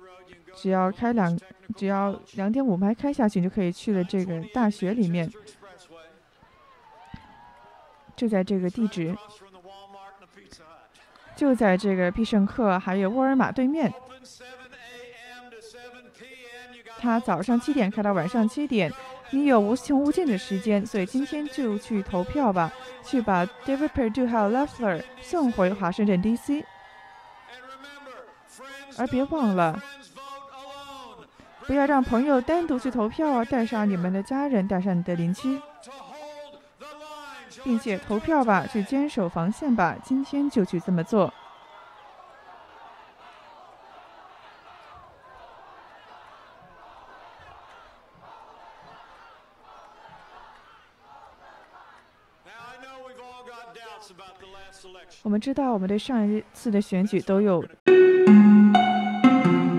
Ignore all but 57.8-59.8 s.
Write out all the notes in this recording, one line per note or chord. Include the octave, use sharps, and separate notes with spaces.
F#4
G#3
F#5
C4
F3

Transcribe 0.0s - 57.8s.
只要开两，只要两点五迈开下去，就可以去了这个大学里面。就在这个地址，就在这个必胜客还有沃尔玛对面。他早上七点开到晚上七点，你有无穷无尽的时间，所以今天就去投票吧，去把 David Perdue 还有 Leffler 送回华盛顿 D.C. 而别忘了，不要让朋友单独去投票啊，带上你们的家人，带上你的邻居。并且投票吧，去坚守防线吧，今天就去这么做。我们知道，我们对上一次的选举都有